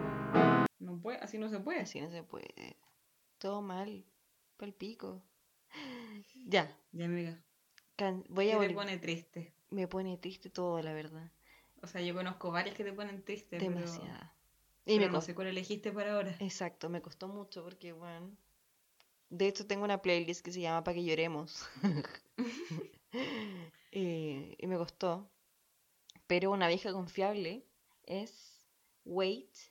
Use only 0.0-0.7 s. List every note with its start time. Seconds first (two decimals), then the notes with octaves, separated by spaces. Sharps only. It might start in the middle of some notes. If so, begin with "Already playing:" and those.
Already playing: C2 C3 D#3 G#3
0.33 C3 E3 G#3 B3